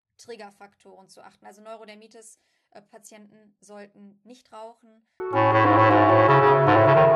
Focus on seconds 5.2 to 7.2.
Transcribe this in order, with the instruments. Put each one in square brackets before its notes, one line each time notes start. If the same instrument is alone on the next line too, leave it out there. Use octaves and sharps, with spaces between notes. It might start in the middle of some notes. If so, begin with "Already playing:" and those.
Already playing: [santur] F#4 A4
[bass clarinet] A2 [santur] C#4
[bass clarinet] A2 [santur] G#4
[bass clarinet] G#2
[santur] E4
[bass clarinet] A2
[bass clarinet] G#2 [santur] F#3
[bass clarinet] A2 [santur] F#3
[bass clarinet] C#3 [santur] E4
[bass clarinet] C#3
[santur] B3
[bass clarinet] G#2 [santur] A3
[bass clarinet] A2
[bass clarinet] C#3 [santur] A3
[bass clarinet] D#3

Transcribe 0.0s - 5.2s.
Triggerfaktoren zu achten. Also Neurodermitis-Patienten sollten nicht rauchen.